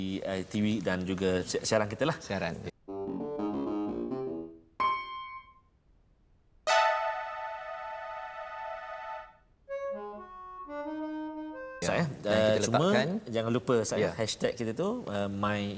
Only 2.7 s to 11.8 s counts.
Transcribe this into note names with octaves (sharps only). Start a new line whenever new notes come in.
G2
F#1
D3
G#2
C#2
G#2
A#1
C3
E2
C6 C#7
D#5 E5 F#5 A5
C#5
G#3
F#4
D4
D#4
D#4
D#4
C5